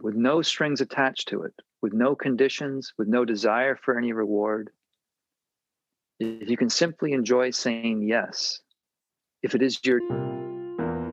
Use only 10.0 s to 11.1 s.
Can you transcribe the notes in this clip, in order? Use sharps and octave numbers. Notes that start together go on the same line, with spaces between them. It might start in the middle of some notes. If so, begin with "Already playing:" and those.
Already playing: F4
C3 G3 A#3
E2 E3 A#3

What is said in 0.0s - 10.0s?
with no strings attached to it, with no conditions, with no desire for any reward, if you can simply enjoy saying yes, if it is your